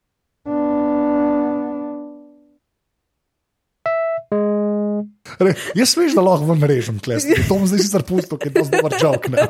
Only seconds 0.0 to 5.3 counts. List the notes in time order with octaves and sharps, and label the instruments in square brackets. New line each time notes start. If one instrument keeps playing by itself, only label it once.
[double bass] B3 D4
[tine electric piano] E5
G#3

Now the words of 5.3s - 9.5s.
res. Jaz veš, da lahko vam režem klest. To bom zdaj sicer pustil, ker je to zelo žog, ne.